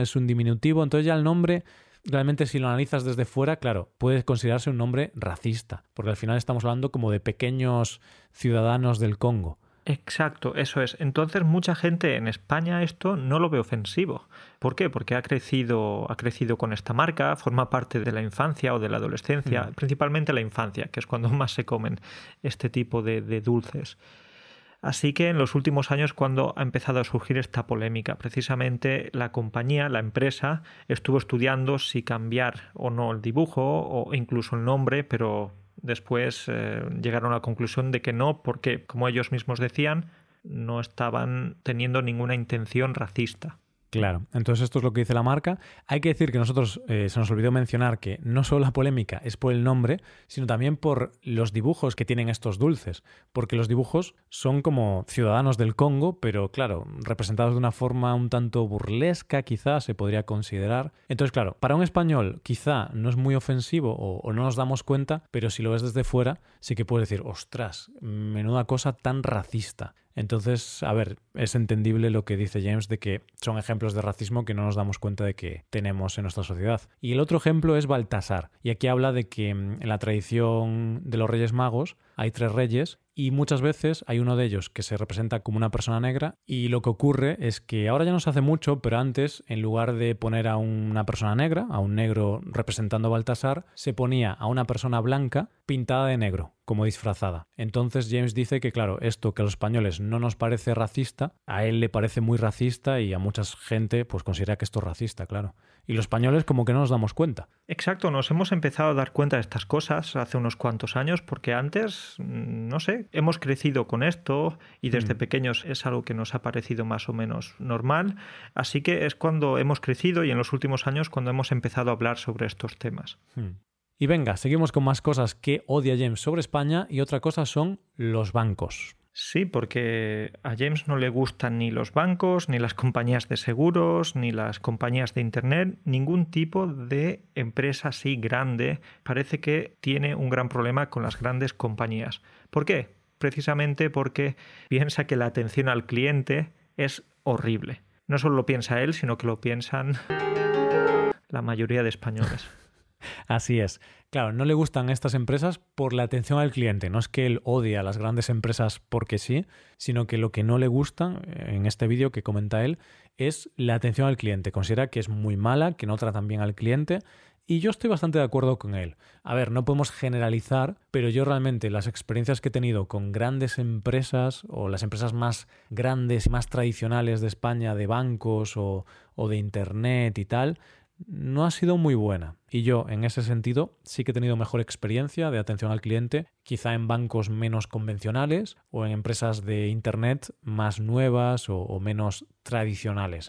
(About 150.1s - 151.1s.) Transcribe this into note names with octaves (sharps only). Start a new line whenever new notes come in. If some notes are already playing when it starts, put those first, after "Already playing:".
Already playing: D#3 G4
G#3
D#3
C#4
D#3 A#4
G#3 A4
G#4